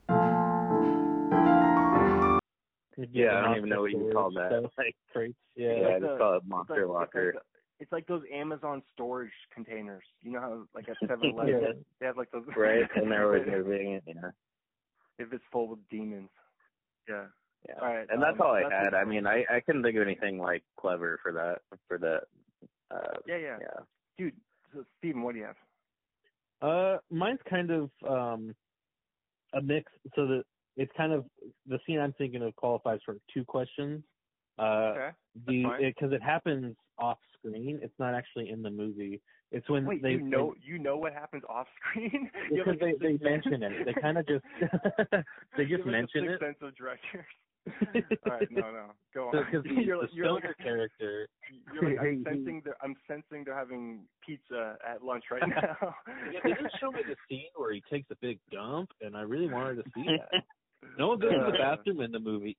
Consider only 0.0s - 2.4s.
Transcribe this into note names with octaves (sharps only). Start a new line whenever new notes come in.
A#2 F3 A3 F5
D3 A3 E4
D3 F3 A#3 E4 G5
F5
A#5
C#6
E2 D3 G3 D4 F4
C#6
D6